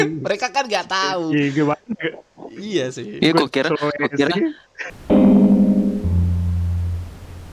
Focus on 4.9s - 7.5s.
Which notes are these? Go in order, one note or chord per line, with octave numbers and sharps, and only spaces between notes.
G3 G#3 B3 C4 D4 D#4
F2